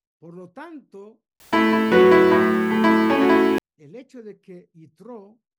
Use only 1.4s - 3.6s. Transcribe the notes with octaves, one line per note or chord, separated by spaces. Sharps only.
A3 E4
E4
F#3 F#4 B4
E4
A2 E4
A3
E4
A3 C#4
F#4
E4